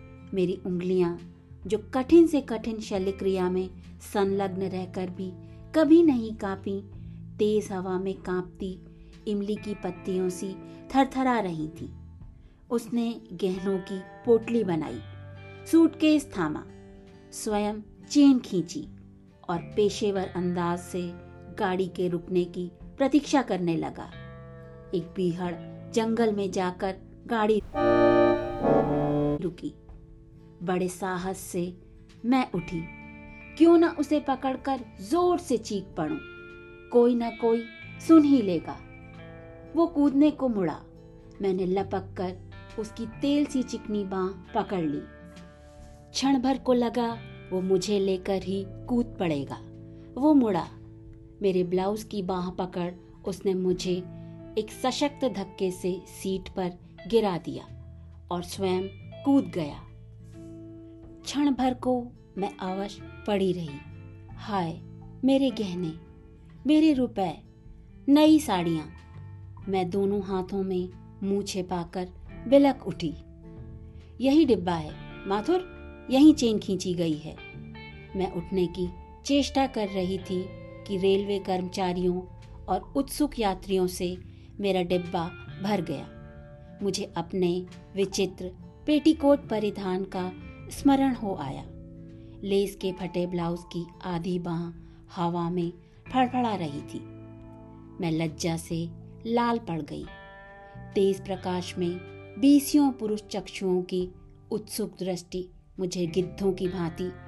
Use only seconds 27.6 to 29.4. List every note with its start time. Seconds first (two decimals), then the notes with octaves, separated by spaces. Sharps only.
27.75 A#2 D4 D5 D#5 G5
28.61 D3 D#3 F#3 A3 B3 C#4
28.83 D3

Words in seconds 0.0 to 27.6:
मेरी उंगलियाँ, जो कठिन से कठिन शल्य क्रिया में संलग्न रहकर भी कभी नहीं कांपी, तेज हवा में कांपती, इमली की पत्तियों सी थरथरा रही थी। उसने गहनों की पोटली बनाई, सूटकेस थामा, स्वयं चेन खींची। और पेशेवर अंदाज से गाड़ी के रुकने की प्रतीक्षा करने लगा। एक बीहड़ जंगल में जाकर गाड़ी